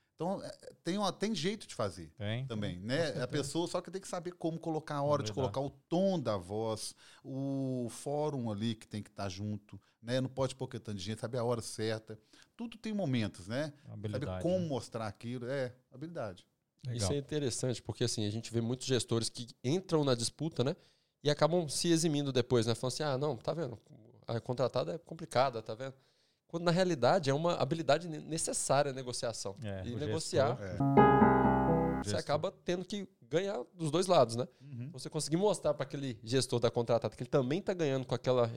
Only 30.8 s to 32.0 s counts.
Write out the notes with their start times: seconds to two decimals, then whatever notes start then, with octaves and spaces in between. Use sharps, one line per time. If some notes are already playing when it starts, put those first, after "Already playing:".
Already playing: C#3
30.97 C2 G#4
31.21 C2
31.44 C2
31.68 E3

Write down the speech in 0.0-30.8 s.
Então, é, tem, uma, tem jeito de fazer tem, também, né? A pessoa só que tem que saber como colocar a hora de colocar o tom da voz, o fórum ali que tem que estar junto, né? Não pode pôr tanto de gente, saber a hora certa. Tudo tem momentos, né? Saber como né? mostrar aquilo, é habilidade. Legal. Isso é interessante, porque assim, a gente vê muitos gestores que entram na disputa, né? E acabam se eximindo depois, né? Falando assim, ah, não, tá vendo? A contratada é complicada, tá vendo? Quando na realidade é uma habilidade necessária a negociação. É, e negociar, gestor, é.